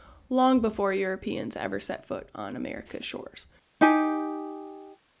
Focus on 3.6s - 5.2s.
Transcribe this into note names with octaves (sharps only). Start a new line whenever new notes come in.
D#4 G4 G#5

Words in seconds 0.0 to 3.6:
long before Europeans ever set foot on America's shores.